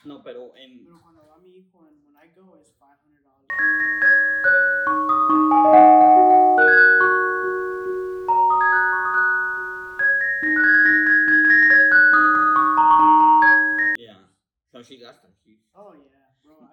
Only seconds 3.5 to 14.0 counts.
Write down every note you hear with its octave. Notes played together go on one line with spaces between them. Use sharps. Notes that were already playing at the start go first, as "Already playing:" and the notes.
Already playing: C#5 C#6 A#6
D#4 G#6
A#6
C#5 G#6
C#5 F#6
D#4 C#6
D#6
D#4 C#6
G#5
D#5
D#4 F#5
F#5
F#4
F#5
A#4 F#6
G#6
F#6
F#4 C#6
F#4
F#4
C#5 A#5
D#6
G#6
F#4 F#6
C#6
D#6
F#4 F#6
F#4
C#5 G#6
A#6
D#4 A#6
F#6
G#6
G#6
D#4 A#6
G#6
D#4 G#6
G#6
A#6
A#6
C#5 G#6
F#6
D#4 D#6
D#6
D#4 C#6
A#5
C#6
D#4 A#5
A#5
C#5 G#6
A#6